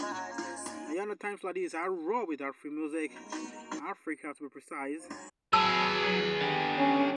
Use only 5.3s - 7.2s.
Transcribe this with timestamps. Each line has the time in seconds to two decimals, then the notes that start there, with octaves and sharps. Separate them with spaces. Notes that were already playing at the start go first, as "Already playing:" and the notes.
5.53 F#3 G#4 B4 A5 E6
6.41 D3 G4
6.78 C#4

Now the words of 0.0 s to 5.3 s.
my eyes they see. And you know, times like this, I roll with Afro music. Africa to be precise.